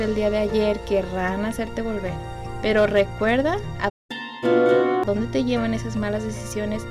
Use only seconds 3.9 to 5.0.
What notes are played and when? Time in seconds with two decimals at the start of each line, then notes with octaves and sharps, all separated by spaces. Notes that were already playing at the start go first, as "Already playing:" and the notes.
4.10 A5 A#5 C6
4.43 B2 B3 D4 F4
4.66 C4 F#4 C5 F#5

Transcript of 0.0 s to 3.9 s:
del día de ayer querrán hacerte volver, pero recuerda a